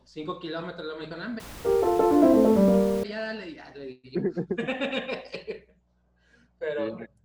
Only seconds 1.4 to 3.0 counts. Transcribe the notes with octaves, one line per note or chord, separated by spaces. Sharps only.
G4 A#4
F4 A4
F4 A4
D4 F4
C4 E4
A3 C4
A3
G3
G3 A#3